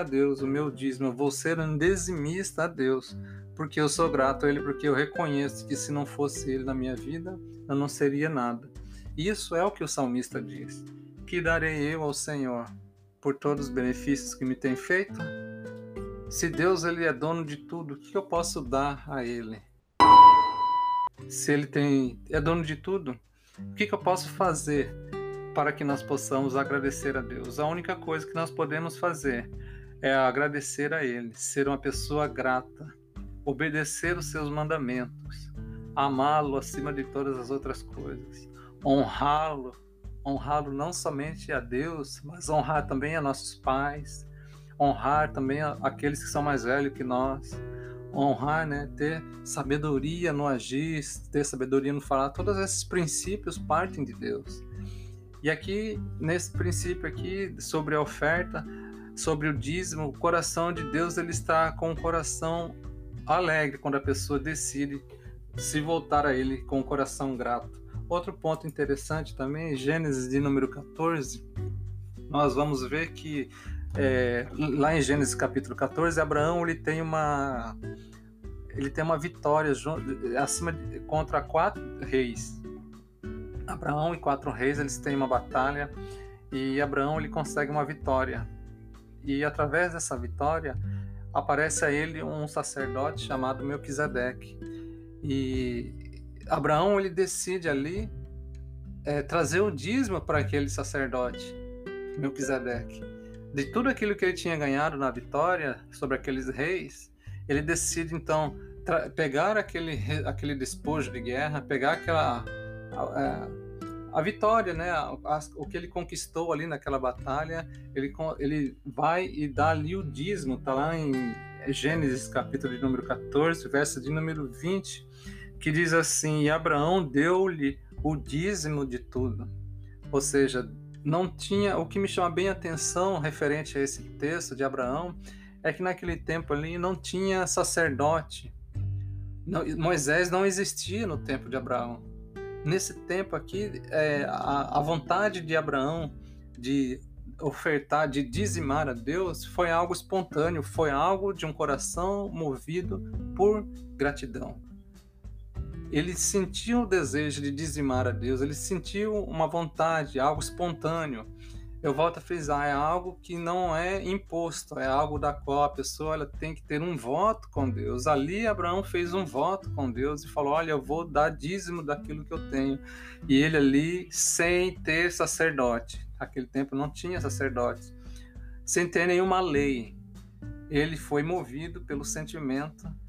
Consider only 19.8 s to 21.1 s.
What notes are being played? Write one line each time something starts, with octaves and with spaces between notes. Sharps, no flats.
B5